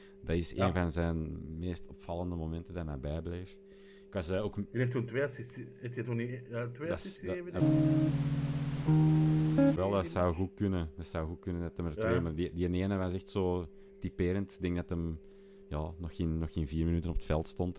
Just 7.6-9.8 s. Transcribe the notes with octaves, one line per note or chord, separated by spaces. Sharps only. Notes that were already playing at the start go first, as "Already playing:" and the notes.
Already playing: D#2 C#3 D#4
D#2 D#3
C#4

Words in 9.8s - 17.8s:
wel, dat zou goed kunnen. Dat zou goed kunnen dat hem er Ja. twee... Maar die, die ene was echt zo typerend. Ik denk dat hem ja, nog, geen, nog geen vier minuten op het veld stond.